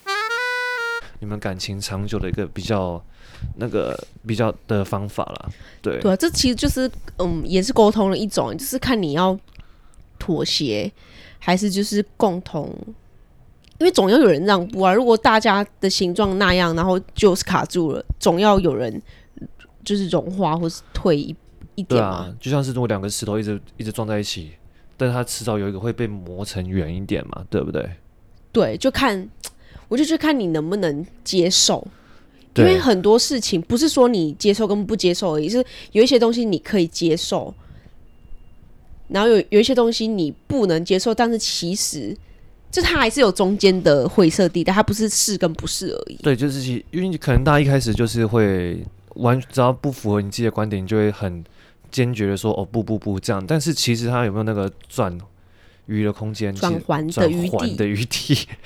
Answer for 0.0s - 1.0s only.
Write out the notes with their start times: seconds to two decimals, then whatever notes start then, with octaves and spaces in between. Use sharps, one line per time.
0.07 G4
0.15 G#4
0.22 A4
0.29 A#4
0.38 B4
0.77 A#4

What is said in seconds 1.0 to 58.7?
你们感情长久的一个比较。那个比较的方法了，对对，这其实就是嗯，也是沟通的一种，就是看你要妥协还是就是共同，因为总要有人让步啊。如果大家的形状那样，然后就是卡住了，总要有人就是融化或是退一一点嘛。对啊，就像是如果两个石头一直一直撞在一起，但是它迟早有一个会被磨成圆一点嘛，对不对？对，就看我就去看你能不能接受。因为很多事情不是说你接受跟不接受而已，是有一些东西你可以接受，然后有有一些东西你不能接受，但是其实就它还是有中间的灰色地带，它不是是跟不是而已。对，就是其因为你可能大家一开始就是会完，只要不符合你自己的观点，你就会很坚决的说哦不不不这样，但是其实它有没有那个转余的空间，转环的余地，的余地